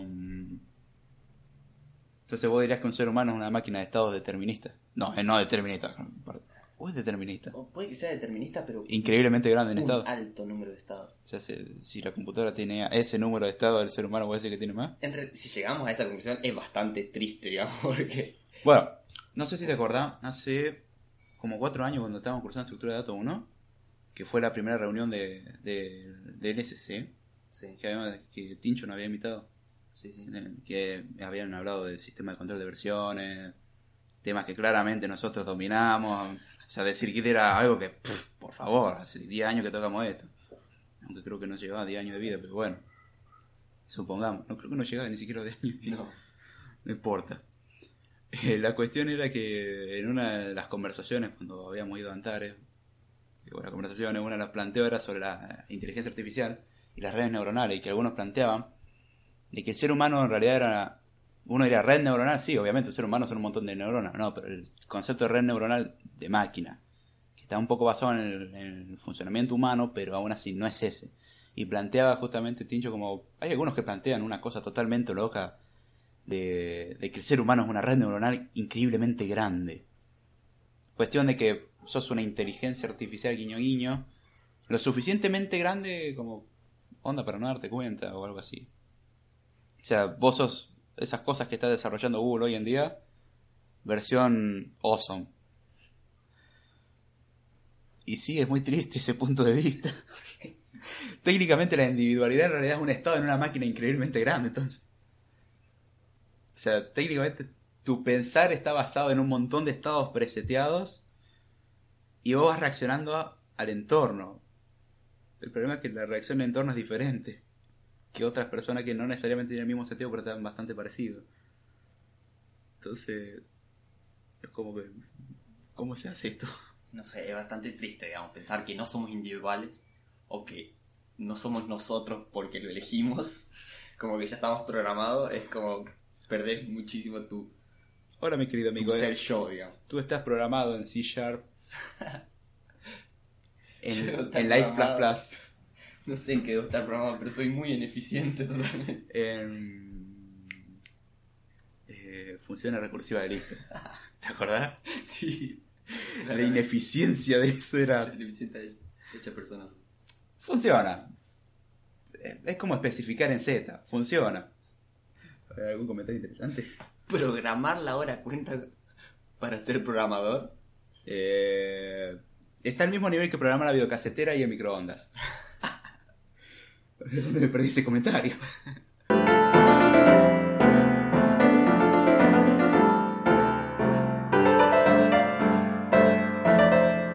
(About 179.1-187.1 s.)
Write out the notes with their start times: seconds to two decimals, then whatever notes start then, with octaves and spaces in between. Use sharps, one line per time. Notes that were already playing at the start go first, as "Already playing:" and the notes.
Already playing: G2 F3 A3 G4 B4
179.27 F4 A4
179.53 E2 B2 A3 F4 A4
179.66 D4 F4
179.80 D4 F4
179.93 C4 E4
180.06 F2 E3 G3 C4 E4
180.60 D2 C3 F3 A3 B3
181.13 E2 B2 A3 C4
181.40 B3 D4
181.66 F2 E3 A3 D4 F4
181.80 F4 A4
181.93 D4 F4
182.07 C4 E4
182.19 F2 D3 F3 A3 B3 D4
182.33 B3
182.47 C4
182.59 D4 F4
182.73 A2 E3 G3 F4 A4
183.26 D2 C3 E3 F4 A4
183.79 C2 C3 F3 A3
184.32 G2 D3 G3 G4 B4
184.45 A4 C5
184.59 B4 D5
184.72 C5 E5
184.86 G2 D3 A3 C5 E5
185.12 D5 F5
185.39 G2 D3 A3
185.92 G2 D3 A3 C5 E5
186.45 F2 E3 A3 E5
186.59 D5
186.72 C5 E5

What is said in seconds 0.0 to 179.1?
Mm, entonces vos dirías que un ser humano es una máquina de estados determinista. No, es no determinista. ¿O es determinista? puede que sea determinista, pero... Increíblemente grande en estado. alto número de estados. O sea, si, la computadora tiene ese número de estados, el ser humano puede decir que tiene más. si llegamos a esa conclusión, es bastante triste, digamos, porque... Bueno, no sé si te acordás, hace como cuatro años cuando estábamos cursando estructura de datos 1, que fue la primera reunión de, de, de LSC, sí. que, que Tincho nos había invitado. Sí, sí. Que habían hablado del sistema de control de versiones, temas que claramente nosotros dominamos. O sea, decir que era algo que, por favor, hace 10 años que tocamos esto. Aunque creo que no llevaba 10 años de vida, pero bueno. Supongamos, no creo que no llegaba ni siquiera a 10 años de vida. No. no importa. Eh, la cuestión era que en una de las conversaciones, cuando habíamos ido a Antares, digo, las conversaciones, una de las planteó era sobre la inteligencia artificial y las redes neuronales, y que algunos planteaban de que el ser humano en realidad era uno diría red neuronal, sí, obviamente, un ser humano son un montón de neuronas, no, pero el concepto de red neuronal de máquina, que está un poco basado en el, funcionamiento humano, pero aún así no es ese. Y planteaba justamente Tincho como, hay algunos que plantean una cosa totalmente loca de, de que el ser humano es una red neuronal increíblemente grande. Cuestión de que sos una inteligencia artificial guiño guiño, lo suficientemente grande como onda para no darte cuenta o algo así. O sea, vos sos esas cosas que está desarrollando Google hoy en día, versión awesome. Y sí, es muy triste ese punto de vista. Técnicamente la individualidad en realidad es un estado en una máquina increíblemente grande, entonces. O sea, técnicamente tu pensar está basado en un montón de estados preseteados y vos vas reaccionando al entorno. El problema es que la reacción al entorno es diferente que otras personas que no necesariamente tienen el mismo sentido, pero están bastante parecidos. Entonces, es como que, ¿cómo se hace esto? No sé, es bastante triste, digamos, pensar que no somos individuales o que no somos nosotros porque lo elegimos, como que ya estamos programados, es como perder muchísimo tu Hola, mi querido amigo. ser yo, digamos. Tú estás programado en C Sharp. en, en Life Plus Plus. No sé en qué debo estar programado, pero soy muy ineficiente totalmente. En. Eh, funciona recursiva de lista. ¿Te acordás? Sí. La ineficiencia de eso era. La ineficiencia de muchas personas. Funciona. Es como especificar en Z. Funciona. ¿Algún comentario interesante? ¿Programar la hora cuenta para ser programador? Eh, está al mismo nivel que programar la videocasetera y el microondas. me perdí ese comentario.